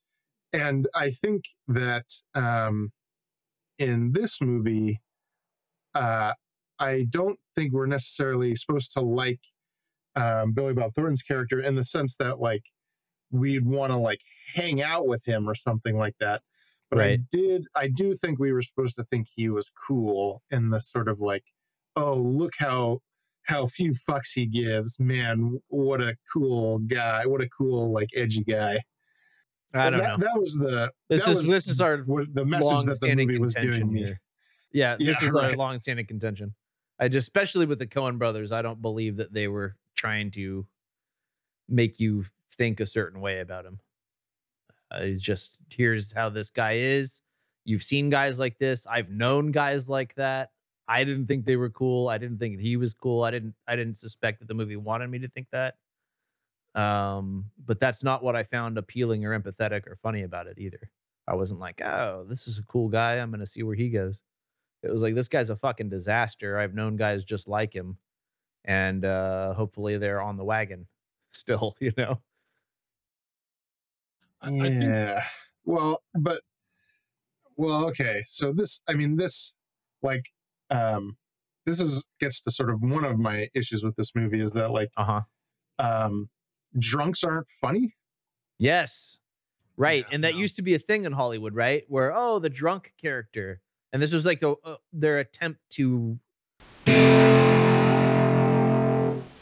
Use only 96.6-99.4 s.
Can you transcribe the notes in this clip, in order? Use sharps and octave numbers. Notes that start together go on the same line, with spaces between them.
C3 A3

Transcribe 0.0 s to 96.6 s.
and I think that um, in this movie, uh, I don't think we're necessarily supposed to like um, Billy Bob Thornton's character in the sense that like we'd want to like hang out with him or something like that. But I did, I do think we were supposed to think he was cool in the sort of like, oh, look how how few fucks he gives. Man, what a cool guy! What a cool like edgy guy. I don't that, know. That was the This is was this is our the message that the movie was giving me. here. Yeah, this Yeah, is our long-standing contention. I just, especially with the Coen brothers, I don't believe that they were trying to make you think a certain way about him. Uh, it's just here's how this guy is. You've seen guys like this. I've known guys like that. I didn't think they were cool. I didn't think he was cool. I didn't. I didn't suspect that the movie wanted me to think that. Um, but that's not what I found appealing or empathetic or funny about it either. I wasn't like, oh, this is a cool guy. I'm gonna see where he goes. It was like this guy's a fucking disaster. I've known guys just like him, and uh, hopefully they're on the wagon still. You know. I, I think yeah. Well, but well, okay. So this, I mean, this, like, um, this is gets to sort of one of my issues with this movie is that like, Uh huh. um, drunks aren't funny. Yes. Right. Yeah, and that no. used to be a thing in Hollywood, right? Where, oh, the drunk character. And this was like the, uh, their attempt to